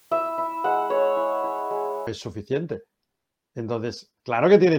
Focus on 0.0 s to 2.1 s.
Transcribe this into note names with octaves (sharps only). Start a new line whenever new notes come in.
E4 E5
E4
G#3 F#5
G#3 C#5
E4
E4
G#3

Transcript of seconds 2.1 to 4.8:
es suficiente. Entonces, claro que tiene